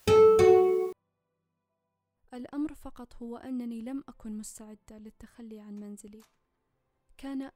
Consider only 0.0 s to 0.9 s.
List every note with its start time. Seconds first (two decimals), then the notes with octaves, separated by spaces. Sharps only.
0.08 A4
0.39 F#4